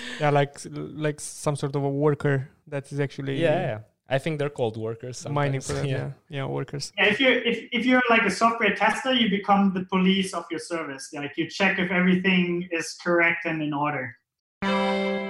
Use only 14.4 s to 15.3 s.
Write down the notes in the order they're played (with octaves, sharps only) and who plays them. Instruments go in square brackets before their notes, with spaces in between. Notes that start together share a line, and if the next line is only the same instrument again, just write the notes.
[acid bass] G3 [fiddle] E4 C5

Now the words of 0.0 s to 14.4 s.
Yeah, like like some sort of a worker that is actually yeah. I think they're called workers. mining for that. Yeah, yeah, workers. Yeah, if you're if, if you're like a software tester, you become the police of your service. Like you check if everything is correct and in order.